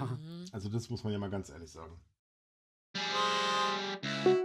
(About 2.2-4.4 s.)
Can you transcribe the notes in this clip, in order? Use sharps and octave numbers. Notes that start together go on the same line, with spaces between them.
G3 G#4
G#3 C5
C#2 E4
F#4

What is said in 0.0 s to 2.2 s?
Mhm. Also das muss man ja mal ganz ehrlich sagen.